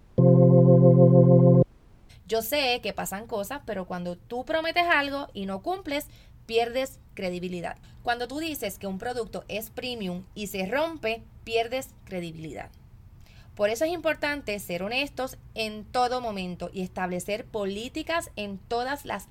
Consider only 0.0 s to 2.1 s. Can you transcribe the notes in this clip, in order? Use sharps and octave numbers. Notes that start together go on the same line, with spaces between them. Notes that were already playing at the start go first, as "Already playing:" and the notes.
C3 F3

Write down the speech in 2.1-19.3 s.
yo sé que pasan cosas, pero cuando tú prometes algo y no cumples, pierdes credibilidad. Cuando tú dices que un producto es premium y se rompe, pierdes credibilidad. Por eso es importante ser honestos en todo momento y establecer políticas en todas las